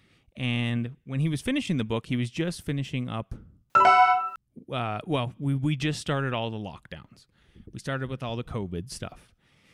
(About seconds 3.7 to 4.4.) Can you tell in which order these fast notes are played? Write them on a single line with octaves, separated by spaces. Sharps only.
E6 B5 F#5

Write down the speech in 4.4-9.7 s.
Uh, well, we, we just started all the lockdowns. We started with all the COVID stuff.